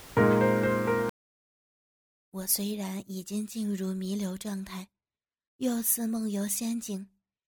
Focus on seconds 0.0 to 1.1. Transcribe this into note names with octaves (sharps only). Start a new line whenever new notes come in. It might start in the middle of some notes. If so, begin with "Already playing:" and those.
A#2 G#3 D#4 A#4
C5
C5
A#4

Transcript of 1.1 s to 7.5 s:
我虽然已经进入弥留状态，又似梦游仙境。